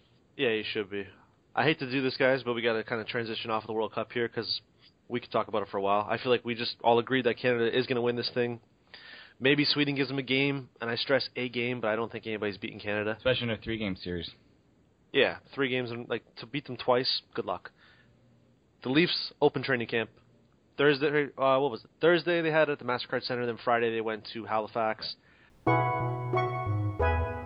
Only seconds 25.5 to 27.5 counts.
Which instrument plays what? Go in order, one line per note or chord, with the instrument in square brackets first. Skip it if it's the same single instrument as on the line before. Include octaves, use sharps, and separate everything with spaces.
[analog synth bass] B2 [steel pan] E4 G#4 B4 F#5 C#6
[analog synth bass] B2
[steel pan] F#4 E5 C#6
[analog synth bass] G#2
[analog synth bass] E2 [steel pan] G#4 B4 E5 G#5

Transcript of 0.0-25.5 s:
Yeah, he should be. I hate to do this, guys, but we got to kind of transition off of the World Cup here because we could talk about it for a while. I feel like we just all agreed that Canada is going to win this thing. Maybe Sweden gives them a game, and I stress a game, but I don't think anybody's beating Canada. especially in a three-game series. Yeah, three games and like to beat them twice. Good luck. The Leafs open training camp Thursday. Uh, what was it? Thursday they had it at the Mastercard Center. Then Friday they went to Halifax.